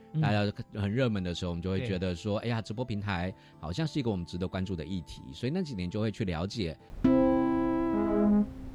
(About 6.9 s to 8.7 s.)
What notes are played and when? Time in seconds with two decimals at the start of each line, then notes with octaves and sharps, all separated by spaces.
7.04 C4 E4
7.93 G#3